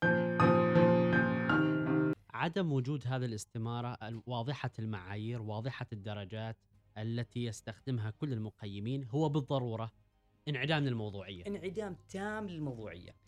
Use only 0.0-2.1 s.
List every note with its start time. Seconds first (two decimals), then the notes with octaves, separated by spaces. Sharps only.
0.02 A#2 F3 G6
0.40 A#2 F3 D#6
0.75 A#2 F3
1.12 A#2 F3 G6
1.49 C3 D#3 F6
1.86 C3 D#3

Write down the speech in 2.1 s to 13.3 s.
عدم وجود هذه الاستمارة واضحة المعايير واضحة الدرجات التي يستخدمها كل المقيمين هو بالضرورة انعدام الموضوعيه. انعدام تام للموضوعية.